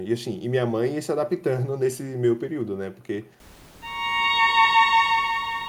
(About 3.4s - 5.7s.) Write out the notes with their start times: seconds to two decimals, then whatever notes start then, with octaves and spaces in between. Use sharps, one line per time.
3.88 A#5 C#6